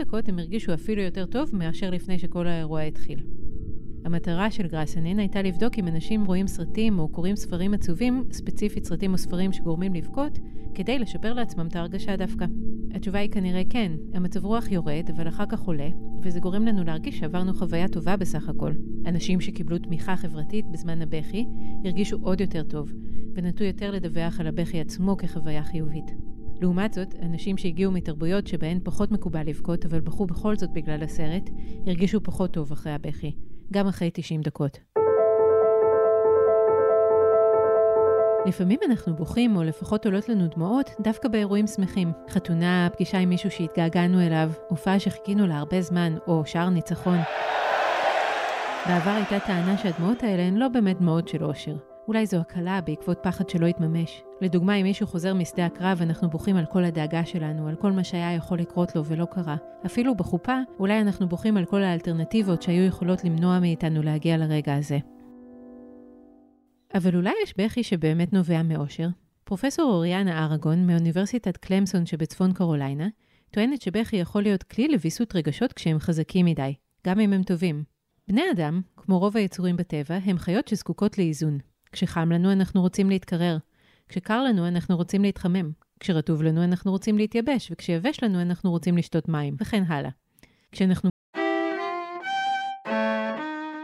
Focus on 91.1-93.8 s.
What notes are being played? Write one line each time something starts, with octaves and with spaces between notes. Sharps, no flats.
E4 G4
F4
G5
A3 C#5
D#4